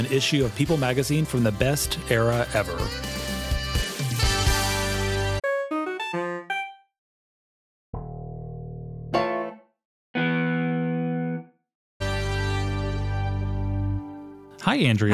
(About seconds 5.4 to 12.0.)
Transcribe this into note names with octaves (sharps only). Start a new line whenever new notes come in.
C#5
D#4
F#4
A5
F3
G5
D#1
E3 A3 F4 C#5 F5
E3 B3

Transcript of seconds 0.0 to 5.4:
issue of People Magazine from the best era ever.